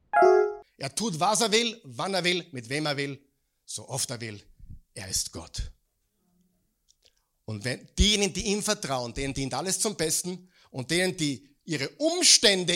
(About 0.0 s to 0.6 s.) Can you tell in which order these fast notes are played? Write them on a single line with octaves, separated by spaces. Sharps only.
G#5 F5 E5 F#4 G#4